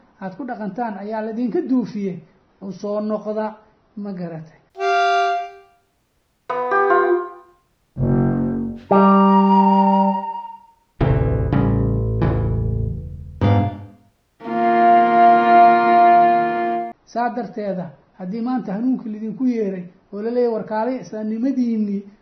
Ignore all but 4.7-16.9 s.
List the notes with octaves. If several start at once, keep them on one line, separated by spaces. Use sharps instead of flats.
G4 F5
B3
G4
F4
F#1
G3 A#5
E1 A1 D2 C3 E3
A1 C#3 G3
E1 C#2 E3
G#2 B2 D4 F5
A#3 F4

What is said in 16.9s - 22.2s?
Saa darteeda haddii maanta hanuunkii lidinku yeeray oo laleeyahy war kaaliya islaamnimadiinii